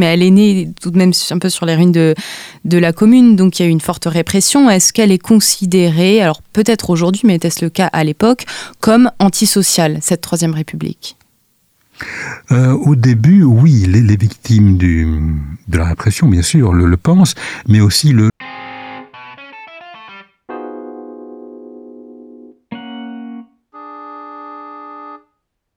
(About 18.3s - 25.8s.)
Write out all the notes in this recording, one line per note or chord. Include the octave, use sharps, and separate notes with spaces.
C4 G#4
B2
C#4
A4
E4
F4
A3
G3
B3 D#4 F4 F#4 G#4 C5
A#3 C#4 F#5
D4 G#4